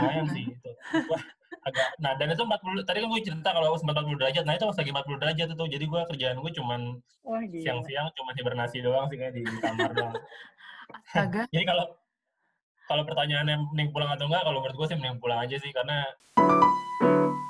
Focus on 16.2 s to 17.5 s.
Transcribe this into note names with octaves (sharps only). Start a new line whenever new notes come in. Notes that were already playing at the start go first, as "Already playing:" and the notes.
D3 F#3 B3 E4 B5
D6
B5
D3 F#3 B3 E4